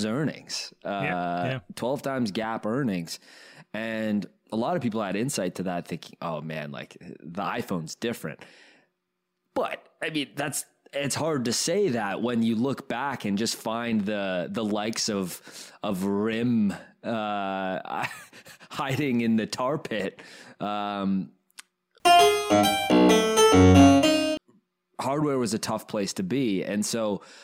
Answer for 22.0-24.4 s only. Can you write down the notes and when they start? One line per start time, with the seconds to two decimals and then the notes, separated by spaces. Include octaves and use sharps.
22.05 F4
22.19 G#4
22.50 G#2
22.63 G5
22.90 B1
23.09 A3
23.37 A4
23.52 F#2
23.75 C#3
24.03 D#4